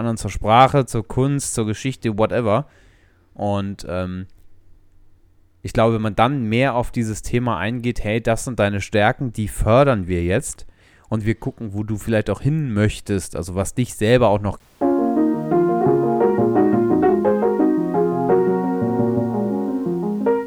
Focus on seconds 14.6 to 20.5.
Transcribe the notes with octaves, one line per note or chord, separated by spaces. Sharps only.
C#4 F4
A#3
A#3 D#4
D#3
F3 F4
A#3
F#4
C#3 F4 G#4
A#3
G#3 F#4 A#4
A#2 F4 G#4
G#3 D#4 F#4
A#2 F4
F2 D#4 F#4
F#4
G#3 F4
G#3 G#4 C5
G#3 F#4 A#4
C4 D#4 F#4
F3
F3 F4 G#4
C3
F#3 F#4 A#4
F#3
C4
A#2
A#2
A#2
G#3
C#4
C4
F3
G#3
C4
A#4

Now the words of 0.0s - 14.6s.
anderen zur Sprache, zur Kunst, zur Geschichte, whatever. Und ähm, ich glaube, wenn man dann mehr auf dieses Thema eingeht, hey, das sind deine Stärken, die fördern wir jetzt und wir gucken, wo du vielleicht auch hin möchtest, also was dich selber auch noch